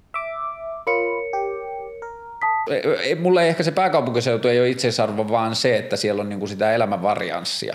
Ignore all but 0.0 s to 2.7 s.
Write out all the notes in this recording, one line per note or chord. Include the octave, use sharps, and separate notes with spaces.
E5 D6
F4 A#4 C#5 B5 C#7
G4
A#4
A5 D#6 B6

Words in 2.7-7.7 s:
E, e, mulle ehkä se pääkaupunkiseutu ei ole itseisarvo, vaan se, että siellä on niinku sitä elämän varianssia.